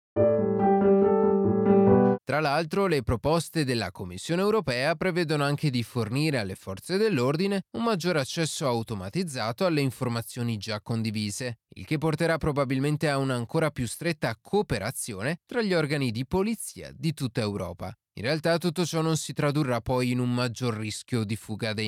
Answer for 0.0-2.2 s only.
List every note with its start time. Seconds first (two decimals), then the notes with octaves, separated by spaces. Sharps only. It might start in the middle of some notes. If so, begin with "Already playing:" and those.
0.16 A2 D5
0.38 G3
0.59 G3 G4
0.81 G3
1.02 G3 A4
1.23 G3
1.44 A2
1.66 G3
1.87 B2 B4